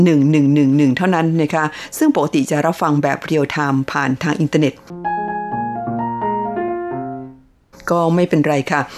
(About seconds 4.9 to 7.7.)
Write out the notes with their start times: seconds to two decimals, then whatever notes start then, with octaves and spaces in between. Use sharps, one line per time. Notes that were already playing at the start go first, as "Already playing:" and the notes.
Already playing: F3
5.05 G#5
5.17 G#3
5.28 G#5
5.51 A#2 G#5
5.75 F5
5.87 A#2
5.99 A#5
6.21 G#3 A#5
6.45 F5
6.56 F4
6.68 F5
6.91 C3 F5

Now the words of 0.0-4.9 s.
1111 เท่านั้นนะคะ ซึ่งปกติจะรับฟังแบบ real time ผ่านทางอินเทอร์เน็ต